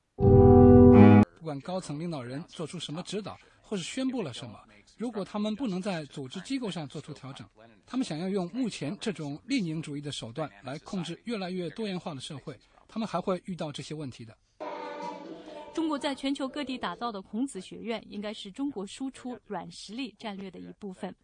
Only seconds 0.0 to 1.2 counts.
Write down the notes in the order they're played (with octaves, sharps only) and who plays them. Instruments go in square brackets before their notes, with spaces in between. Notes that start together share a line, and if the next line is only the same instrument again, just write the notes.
[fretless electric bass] F1 G#2 B2 [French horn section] B3 G4
[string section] G#2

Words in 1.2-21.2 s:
不管高层领导人做出什么指导，或是宣布了什么，如果他们不能在组织机构上做出调整，他们想要用目前这种列宁主义的手段来控制越来越多元化的社会，他们还会遇到这些问题的。中国在全球各地打造的孔子学院，应该是中国输出软实力战略的一部分。